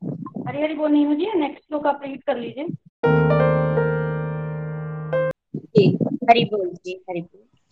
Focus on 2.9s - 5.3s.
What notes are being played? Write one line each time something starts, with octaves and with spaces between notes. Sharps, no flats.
D#2 D#3 A3 C4 A#4
D5
C5
A#4
C5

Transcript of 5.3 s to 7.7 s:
जी हरी बोल जी हरी बोल।